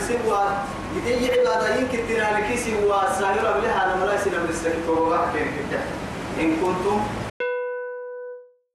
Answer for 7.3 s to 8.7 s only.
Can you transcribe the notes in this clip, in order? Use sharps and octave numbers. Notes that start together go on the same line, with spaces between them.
B4